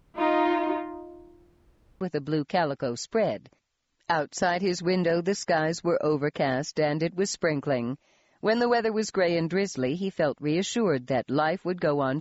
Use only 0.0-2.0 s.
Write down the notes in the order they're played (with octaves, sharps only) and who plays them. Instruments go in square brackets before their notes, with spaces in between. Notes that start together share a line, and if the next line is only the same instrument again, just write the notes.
[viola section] D#4 F4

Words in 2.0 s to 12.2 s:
with a blue calico spread. Outside his window the skies were overcast and it was sprinkling. When the weather was gray and drizzly, he felt reassured that life would go on